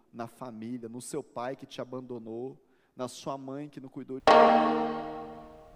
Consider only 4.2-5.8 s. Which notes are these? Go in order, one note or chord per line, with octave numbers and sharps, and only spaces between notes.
D#3 A#3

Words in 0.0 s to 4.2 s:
na família, no seu pai que te abandonou, na sua mãe que não cuidou